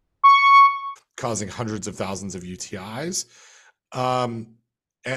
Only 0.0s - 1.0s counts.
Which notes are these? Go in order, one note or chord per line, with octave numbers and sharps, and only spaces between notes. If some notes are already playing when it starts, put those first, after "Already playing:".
C#6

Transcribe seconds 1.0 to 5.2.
causing hundreds of thousands of UTIs. Um,